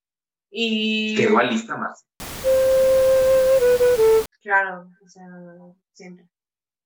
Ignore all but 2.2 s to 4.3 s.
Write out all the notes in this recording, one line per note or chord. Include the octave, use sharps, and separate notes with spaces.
C5
B4
B4
A4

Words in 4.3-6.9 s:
claro, o sea, siempre.